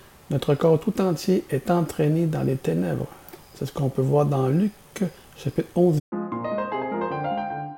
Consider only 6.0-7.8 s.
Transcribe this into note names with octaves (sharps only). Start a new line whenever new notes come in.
F3 G#3
A#2 C6
D#5
G#3
C5
C3 G#4
G#4
F3 G#3 A#4
C5
D3 G5
F5
G#3
G5
D3 G5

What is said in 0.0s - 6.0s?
Notre corps tout entier est entraîné dans les ténèbres. C'est ce qu'on peut voir dans Luc, chapitre 11,